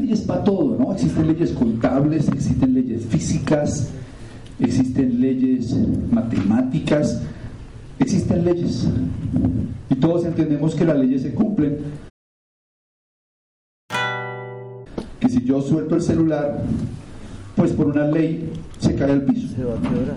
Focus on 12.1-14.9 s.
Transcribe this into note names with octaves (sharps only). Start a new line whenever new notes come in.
B2 G3 B4